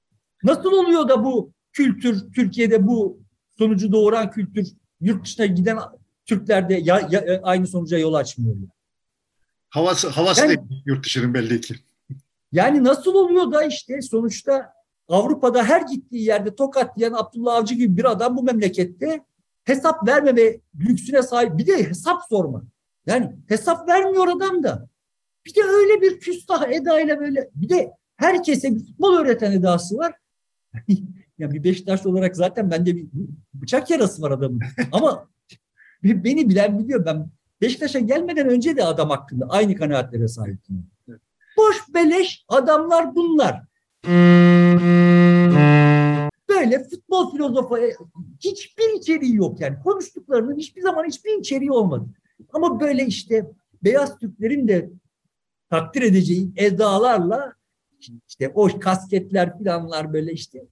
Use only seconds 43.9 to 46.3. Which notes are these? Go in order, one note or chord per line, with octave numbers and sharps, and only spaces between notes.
F3
F3
D3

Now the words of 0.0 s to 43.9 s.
Nasıl oluyor da bu kültür Türkiye'de bu sonucu doğuran kültür yurt dışına giden Türklerde ya, ya, aynı sonuca yol açmıyor. Yani. Havası, havası yani, yurt dışının belli ki. Yani nasıl oluyor da işte sonuçta Avrupa'da her gittiği yerde tokat diyen Abdullah Avcı gibi bir adam bu memlekette hesap vermeme lüksüne sahip. Bir de hesap sorma. Yani hesap vermiyor adam da. Bir de öyle bir küstah edayla böyle bir de herkese bir futbol öğreten edası var. ya bir Beşiktaşlı olarak zaten bende bir bıçak yarası var adamın. Ama beni bilen biliyor. Ben Beşiktaş'a gelmeden önce de adam hakkında aynı kanaatlere sahiptim. Boş beleş adamlar bunlar.